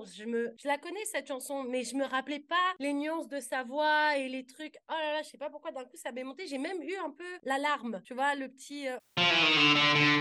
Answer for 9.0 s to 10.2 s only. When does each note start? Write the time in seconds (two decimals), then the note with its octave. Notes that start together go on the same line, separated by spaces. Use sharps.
9.18 F3
9.30 E3
9.43 D#3
9.56 D3
9.75 D3
9.95 D3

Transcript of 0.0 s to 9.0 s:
Je me, je la connais cette chanson, mais je me rappelais pas les nuances de sa voix et les trucs. Oh là là, je sais pas pourquoi d'un coup ça m'est monté. J'ai même eu un peu l'alarme, tu vois, le petit, euh,